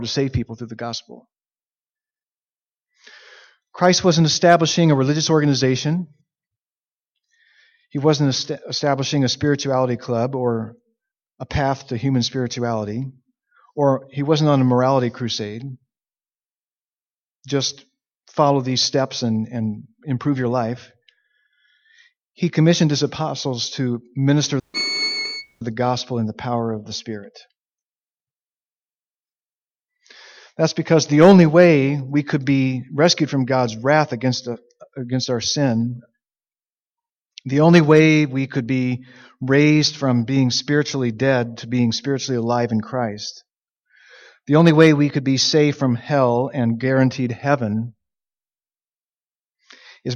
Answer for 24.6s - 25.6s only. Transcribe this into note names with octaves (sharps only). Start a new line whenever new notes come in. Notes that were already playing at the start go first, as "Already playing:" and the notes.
C#7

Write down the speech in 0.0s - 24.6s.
to save people through the gospel. Christ wasn't establishing a religious organization. He wasn't est- establishing a spirituality club or a path to human spirituality, or he wasn't on a morality crusade. Just follow these steps and, and improve your life. He commissioned his apostles to minister